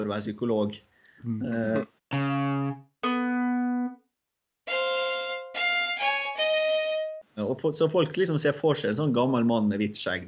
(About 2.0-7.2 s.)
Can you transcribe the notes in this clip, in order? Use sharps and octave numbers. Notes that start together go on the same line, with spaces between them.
C#3
B3
C5 F5
F5
C#5 G#5
D#5